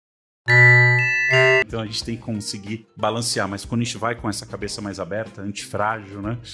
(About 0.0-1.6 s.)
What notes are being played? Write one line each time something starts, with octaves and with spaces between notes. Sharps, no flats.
B2 A6 B6
E7
C3 C7 F7